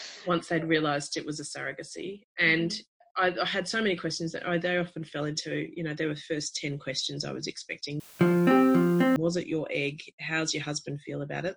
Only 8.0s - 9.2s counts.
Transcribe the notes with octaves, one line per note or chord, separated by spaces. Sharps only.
F3
C4 G4
F3
C4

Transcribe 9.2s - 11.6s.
Was it your egg? How's your husband feel about it?